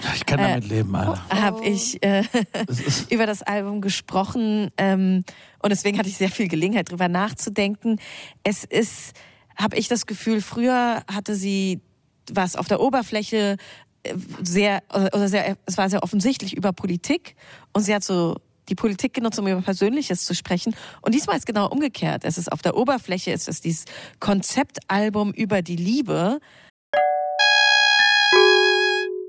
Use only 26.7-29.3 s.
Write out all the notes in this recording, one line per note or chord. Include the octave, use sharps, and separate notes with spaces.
D5 F#5
G#5
A6
F#4 G#4